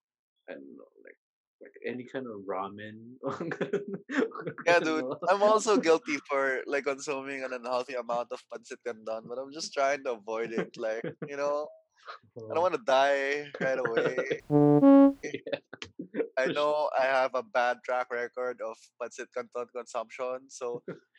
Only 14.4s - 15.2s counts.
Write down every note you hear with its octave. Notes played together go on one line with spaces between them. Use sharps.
D3
C#4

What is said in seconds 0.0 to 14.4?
I don't know, like like any kind of ramen. Yeah, dude. I'm also guilty for like consuming an unhealthy amount of pancit canton, but I'm just trying to avoid it. Like, you know, I don't oh. want to die right away.